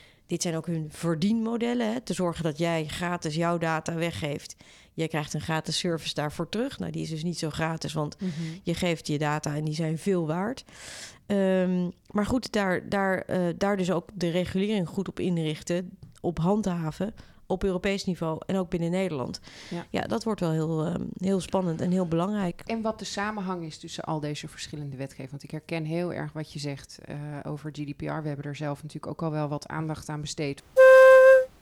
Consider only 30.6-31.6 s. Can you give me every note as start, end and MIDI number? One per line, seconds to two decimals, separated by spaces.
30.77 31.38 72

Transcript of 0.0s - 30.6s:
Dit zijn ook hun verdienmodellen. Hè, te zorgen dat jij gratis jouw data weggeeft. Jij krijgt een gratis service daarvoor terug. Nou, die is dus niet zo gratis, want mm -hmm. je geeft je data en die zijn veel waard. Um, maar goed, daar, daar, uh, daar dus ook de regulering goed op inrichten, op handhaven op Europees niveau en ook binnen Nederland. Ja, ja dat wordt wel heel, uh, heel spannend en heel belangrijk. En wat de samenhang is tussen al deze verschillende wetgevingen. Want ik herken heel erg wat je zegt uh, over GDPR. We hebben er zelf natuurlijk ook al wel wat aandacht aan besteed.